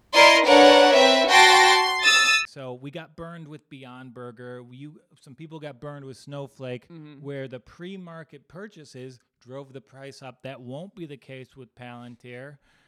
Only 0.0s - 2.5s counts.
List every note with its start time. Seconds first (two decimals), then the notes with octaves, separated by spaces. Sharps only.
0.13 E4 A#4 D5 D#5 C6
0.45 D4 A#4 B4 C#5 F#5
0.93 C4 B4 E5
1.29 F#4 G5 A5 C6 A#6 D7
1.66 C6
2.03 D#6 E6 A6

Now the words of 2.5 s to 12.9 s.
So we got burned with Beyond Burger. You some people got burned with Snowflake, where the pre-market purchases drove the price up. That won't be the case with Palantir.